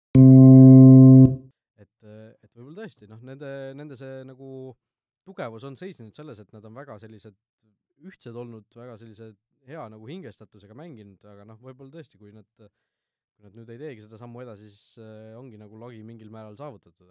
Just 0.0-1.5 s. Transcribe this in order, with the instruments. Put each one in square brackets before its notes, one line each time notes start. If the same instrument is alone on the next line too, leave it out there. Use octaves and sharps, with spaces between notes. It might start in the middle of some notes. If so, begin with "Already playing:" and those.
[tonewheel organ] C3